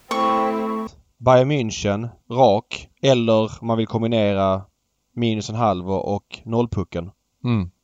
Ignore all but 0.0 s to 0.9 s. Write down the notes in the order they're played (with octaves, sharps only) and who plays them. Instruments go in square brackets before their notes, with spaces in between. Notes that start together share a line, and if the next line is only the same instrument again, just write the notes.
[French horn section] A3 [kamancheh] C4 E4 [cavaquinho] C#6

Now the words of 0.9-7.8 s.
Bayern München rak eller om man vill kombinera minus en halv och, nollpucken. Mm.